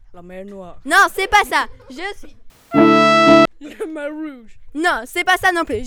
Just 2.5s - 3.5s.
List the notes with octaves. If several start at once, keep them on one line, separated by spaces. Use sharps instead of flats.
D3 A3 E4 E5
D3 A3 E4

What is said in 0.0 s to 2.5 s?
La mer noire. Non, c'est pas ça. Je suis.